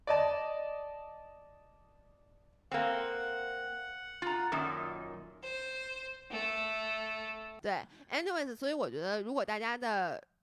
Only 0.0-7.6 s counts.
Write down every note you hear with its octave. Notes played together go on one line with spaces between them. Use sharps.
D5 D#5 A5
A#3 C4 F#5
F4 A#5
F#2 A#2 D#3
C5
A3